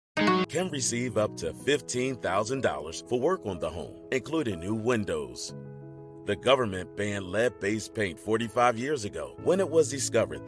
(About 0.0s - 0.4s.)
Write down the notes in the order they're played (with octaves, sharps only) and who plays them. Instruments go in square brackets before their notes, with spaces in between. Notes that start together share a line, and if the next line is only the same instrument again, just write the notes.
[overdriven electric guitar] G#3 [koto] D#4
[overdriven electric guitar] F#3 [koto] F#4